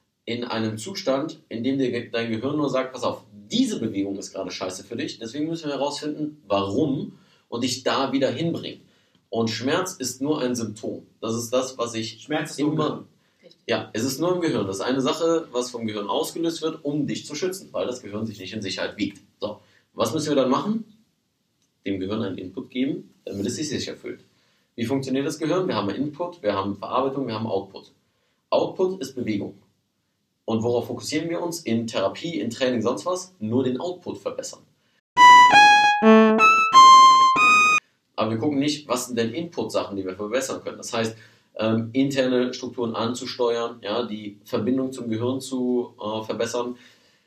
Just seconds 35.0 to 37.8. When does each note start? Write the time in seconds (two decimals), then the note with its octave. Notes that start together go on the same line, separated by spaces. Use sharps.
35.18 B5
35.52 G#5
36.03 A3
36.40 E6
36.73 C6
37.37 D#6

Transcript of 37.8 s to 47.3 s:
Aber wir gucken nicht, was sind denn Input-Sachen, die wir verbessern können. Das heißt, ähm, interne Strukturen anzusteuern, ja, die Verbindung zum Gehirn zu äh, verbessern.